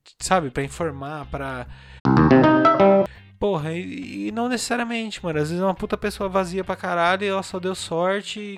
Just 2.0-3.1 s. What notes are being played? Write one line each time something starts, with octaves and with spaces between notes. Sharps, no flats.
C2
D#2
C3
D#4
E5
G3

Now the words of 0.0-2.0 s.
sabe? para informar, para